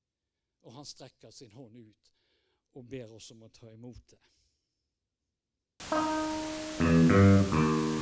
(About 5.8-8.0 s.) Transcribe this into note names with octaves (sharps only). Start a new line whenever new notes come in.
D#4
E2
G2
D#2